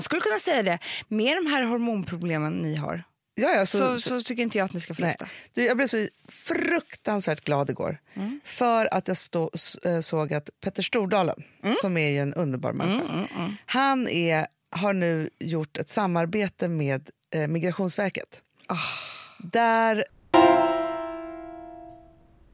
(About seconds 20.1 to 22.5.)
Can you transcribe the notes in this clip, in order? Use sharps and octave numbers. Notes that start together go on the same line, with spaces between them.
E4 F4 C5 F5 G5 A#5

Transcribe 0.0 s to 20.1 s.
skulle kunna säga det. Med de här hormonproblemen ni har Ja, ja, så, så, så, tycker inte jag att ni ska rösta. Du, jag blev så fruktansvärt glad igår för att jag stå, eh, såg att Petter Stordalen, som är ju en underbar människa, han är, har nu gjort ett samarbete med eh, Migrationsverket. Där